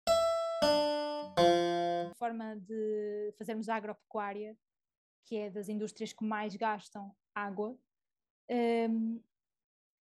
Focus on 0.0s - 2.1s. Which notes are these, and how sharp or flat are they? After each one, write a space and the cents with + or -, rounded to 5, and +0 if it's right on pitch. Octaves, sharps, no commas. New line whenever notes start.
E5 +15
D4 +10
F3 -20